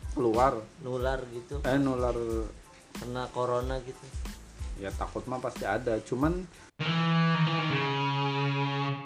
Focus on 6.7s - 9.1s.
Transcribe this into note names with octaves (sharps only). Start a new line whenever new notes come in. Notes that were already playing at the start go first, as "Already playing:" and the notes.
D#3
E3
D#3
E3
D#3
C#3